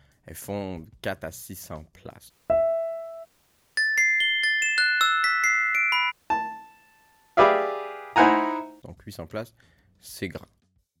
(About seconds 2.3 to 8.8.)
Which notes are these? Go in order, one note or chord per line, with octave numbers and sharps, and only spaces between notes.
E5
A6
C7
G7
A6
E7
F#6
E6
B6
C7
D7
B5
A5
G4 G#4 B4 D5 E5 F5
D#4 E4 C5 F#5 G#5 A#5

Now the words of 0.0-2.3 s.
elles font 4 à 600 places.